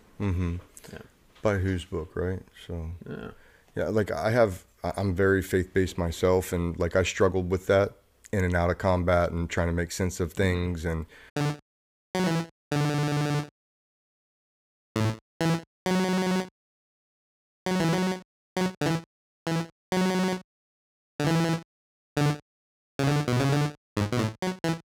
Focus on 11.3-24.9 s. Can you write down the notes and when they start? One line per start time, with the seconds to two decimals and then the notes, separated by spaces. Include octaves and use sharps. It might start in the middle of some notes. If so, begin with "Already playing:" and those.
11.36 D3
12.15 F#3
12.26 E3
12.72 D3
14.96 A2
15.41 E3
15.86 F#3
17.66 F#3
17.80 E3
17.93 F#3
18.57 F#3
18.81 D3
18.86 E3
19.47 E3
19.92 F#3
21.20 D3
21.26 E3
22.17 D3
22.99 C#3
23.07 D3
23.28 B2
23.40 C#3
23.52 D3
23.97 G#2
24.12 B2
24.19 A2
24.42 F#3
24.64 E3